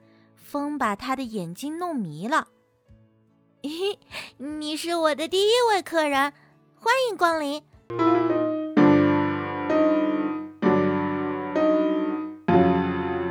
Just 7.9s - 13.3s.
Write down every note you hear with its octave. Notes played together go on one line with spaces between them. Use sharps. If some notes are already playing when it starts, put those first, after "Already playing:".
Already playing: A#2
E4
F4
E4
D#4
G2 D3 F3 D4
D#4
G2 D3 F#3 D4
D#4
F2 C#3 F#3 F4